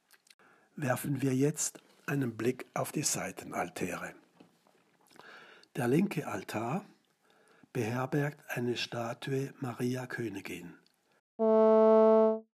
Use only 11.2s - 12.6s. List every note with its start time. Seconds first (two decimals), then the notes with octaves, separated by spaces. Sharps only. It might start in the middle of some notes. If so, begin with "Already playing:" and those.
11.41 A3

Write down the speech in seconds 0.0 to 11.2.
werfen wir jetzt einen Blick auf die Seitenaltäre. Der linke Altar beherbergt eine Statue Maria Königin.